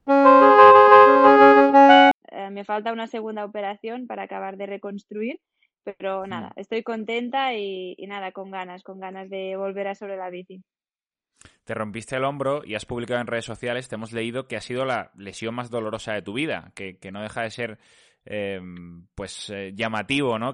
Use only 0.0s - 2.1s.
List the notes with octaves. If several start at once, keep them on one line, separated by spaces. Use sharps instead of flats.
C#4
C5
G#4
C5
G#4
C5
C#4
G#4
C#4
C#4
C#4
F#5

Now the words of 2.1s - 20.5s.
eh, me falta una segunda operación para acabar de reconstruir, pero nada, estoy contenta y, nada, con ganas, con ganas de volver a sobre la bici. te rompiste el hombro y has publicado en redes sociales, te hemos leído que ha sido la lesión más dolorosa de tu vida, que, que no deja de ser eh, pues eh, llamativo, ¿no?